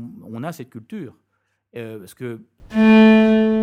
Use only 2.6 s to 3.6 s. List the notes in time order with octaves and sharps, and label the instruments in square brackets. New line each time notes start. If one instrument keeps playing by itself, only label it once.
[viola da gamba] A3